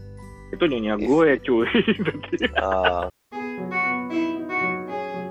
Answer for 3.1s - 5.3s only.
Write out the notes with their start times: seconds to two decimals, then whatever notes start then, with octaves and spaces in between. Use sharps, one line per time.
3.32 B3 G#4
3.58 F#3
3.71 F#4
3.84 B3
4.09 D#4 E4
4.36 D#4
4.49 F#4
4.61 F#3
4.88 C#4 G#4
5.14 F#3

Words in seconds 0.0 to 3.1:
itu nyonya gue cuy oh,